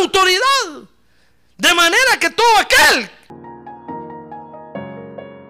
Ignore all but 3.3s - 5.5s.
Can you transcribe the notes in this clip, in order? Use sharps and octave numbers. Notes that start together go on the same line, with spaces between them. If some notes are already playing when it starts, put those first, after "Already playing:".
Already playing: D#2 C#3 F3 A#4 G#5
A#5
G#5
F2 D#3 A#3 A#5
A#5
G#5
D#5
F#2 C#3 G#3 C#5
A#4
C#5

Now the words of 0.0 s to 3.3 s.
autoridad. De manera que todo aquel